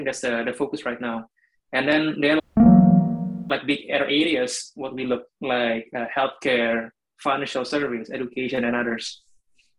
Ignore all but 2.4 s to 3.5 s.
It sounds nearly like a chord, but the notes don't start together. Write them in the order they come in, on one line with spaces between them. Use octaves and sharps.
A3 A#3 E3 F#3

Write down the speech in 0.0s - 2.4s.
that's the, the focus right now and then there are